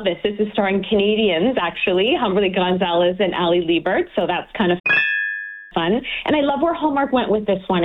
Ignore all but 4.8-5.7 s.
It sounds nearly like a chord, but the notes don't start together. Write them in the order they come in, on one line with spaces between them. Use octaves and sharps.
D#7 G#6 E7 A6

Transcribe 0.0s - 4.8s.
this. This is starring Canadians, actually, Humberly Gonzalez and Ali Liebert, so that's kind of